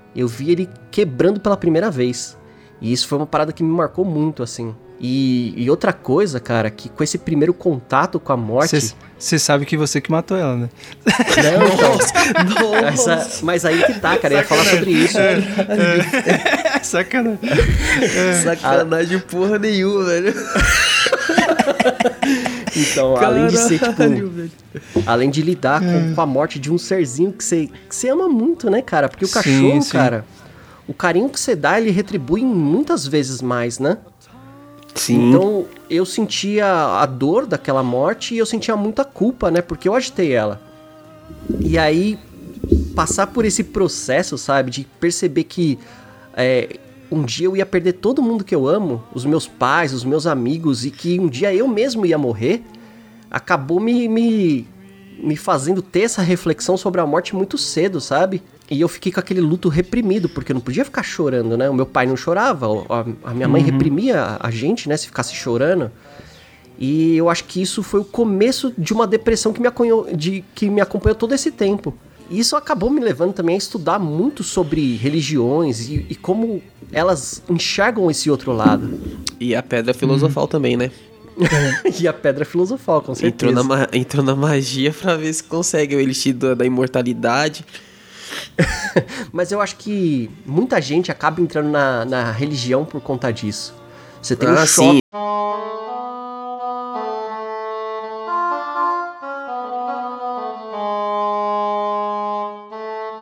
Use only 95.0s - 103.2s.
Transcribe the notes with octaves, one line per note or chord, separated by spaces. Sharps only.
G#3
A3
B3
B3
A3
A3
A3
F4
D4
F4
C#4
B3
A3
B3
C#4
B3
B3
A3
A3
G#3
A3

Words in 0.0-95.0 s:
eu vi ele quebrando pela primeira vez. E isso foi uma parada que me marcou muito, assim. E, e outra coisa, cara, que com esse primeiro contato com a morte. Você sabe que você que matou ela, né? Não, então. Essa- mas aí que tá, cara. Eu ia falar sobre isso. Sacanagem. Sacanagem porra nenhuma, velho. Então, além de ser, tipo. Caralho, velho. Além de lidar com, com a morte de um serzinho que você, que você ama muito, né, cara? Porque o Sim, cachorro, sim. cara, o carinho que você dá, ele retribui muitas vezes mais, né? Sim. Então, eu sentia a dor daquela morte e eu sentia muita culpa, né? Porque eu agitei ela. E aí, passar por esse processo, sabe? De perceber que é, um dia eu ia perder todo mundo que eu amo, os meus pais, os meus amigos, e que um dia eu mesmo ia morrer, acabou me, me, me fazendo ter essa reflexão sobre a morte muito cedo, sabe? E eu fiquei com aquele luto reprimido, porque eu não podia ficar chorando, né? O meu pai não chorava, a, a minha mãe reprimia a gente, né? Se ficasse chorando. E eu acho que isso foi o começo de uma depressão que me, acompanhou, de, que me acompanhou todo esse tempo. Isso acabou me levando também a estudar muito sobre religiões e, e como elas enxergam esse outro lado. E a pedra filosofal também, né? e a pedra filosofal, com certeza. Entrou na, entrou na magia pra ver se consegue o elixir da, da imortalidade. Mas eu acho que muita gente acaba entrando na, na religião por conta disso. Você tem um Ah, sim.